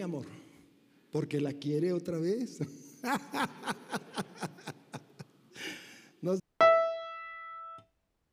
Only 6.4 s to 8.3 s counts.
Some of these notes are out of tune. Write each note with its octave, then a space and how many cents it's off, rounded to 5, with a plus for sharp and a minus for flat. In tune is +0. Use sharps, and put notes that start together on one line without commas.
E5 +0